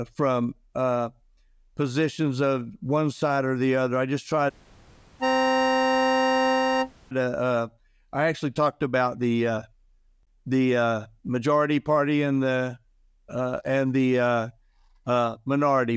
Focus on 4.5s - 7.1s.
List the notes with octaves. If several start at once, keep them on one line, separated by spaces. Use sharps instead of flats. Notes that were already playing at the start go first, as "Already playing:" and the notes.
C4 A#5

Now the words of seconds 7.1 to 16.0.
to. Uh, I actually talked about the uh, the majority party and the and the minority